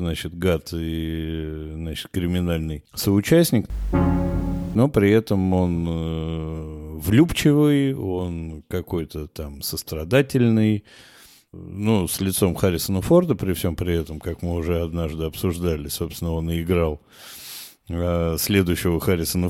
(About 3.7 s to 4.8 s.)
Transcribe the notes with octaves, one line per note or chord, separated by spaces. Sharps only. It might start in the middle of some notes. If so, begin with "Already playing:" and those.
Already playing: G1
F2 C#3 F3 C#4
G1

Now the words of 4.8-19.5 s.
но при этом он э, влюбчивый, он какой-то там сострадательный, ну, с лицом Харрисона Форда, при всем при этом, как мы уже однажды обсуждали, собственно, он и играл э, следующего Харрисона